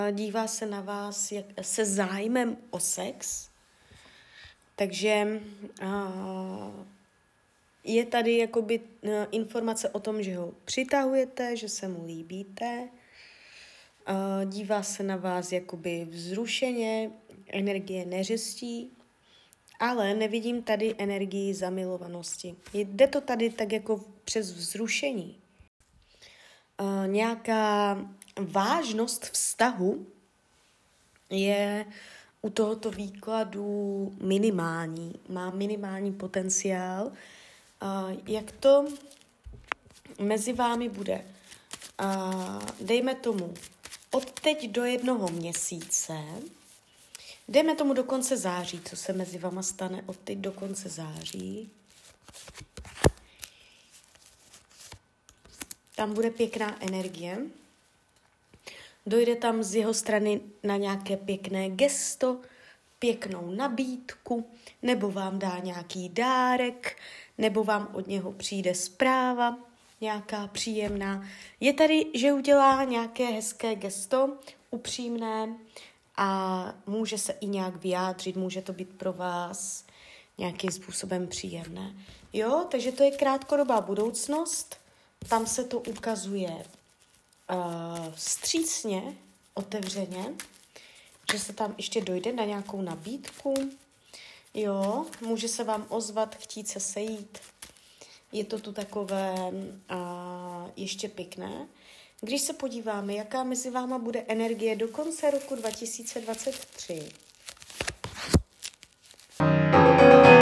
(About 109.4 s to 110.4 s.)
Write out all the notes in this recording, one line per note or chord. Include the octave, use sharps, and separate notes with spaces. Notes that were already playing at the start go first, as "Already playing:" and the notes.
Already playing: F#2 D#3
F2 C#3 E3 C4
C4
B3 C#4
C4
C3 E3 B3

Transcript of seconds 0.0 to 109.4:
dívá se na vás jak, se zájmem o sex, takže je tady jakoby informace o tom, že ho přitahujete, že se mu líbíte, dívá se na vás jakoby vzrušeně, energie neřestí, ale nevidím tady energii zamilovanosti. Jde to tady tak jako přes vzrušení. Uh, nějaká vážnost vztahu je u tohoto výkladu minimální, má minimální potenciál. Jak to mezi vámi bude? Dejme tomu od teď do jednoho měsíce, dejme tomu do konce září, co se mezi váma stane od teď do konce září. Tam bude pěkná energie. Dojde tam z jeho strany na nějaké pěkné gesto, pěknou nabídku, nebo vám dá nějaký dárek, nebo vám od něho přijde zpráva, nějaká příjemná. Je tady, že udělá nějaké hezké gesto, upřímné a může se i nějak vyjádřit, může to být pro vás nějakým způsobem příjemné. Jo, takže to je krátkodobá budoucnost, tam se to ukazuje uh, střícně, otevřeně, že se tam ještě dojde na nějakou nabídku. Jo, může se vám ozvat, chtít se sejít. Je to tu takové uh, ještě pěkné. Když se podíváme, jaká mezi váma bude energie do konce roku 2023,